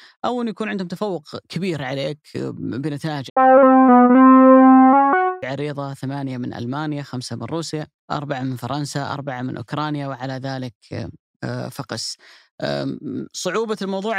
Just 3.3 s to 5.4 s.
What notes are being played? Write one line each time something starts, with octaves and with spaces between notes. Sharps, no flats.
C4
C#4
C4
B3
B3
C4
C#4
F#4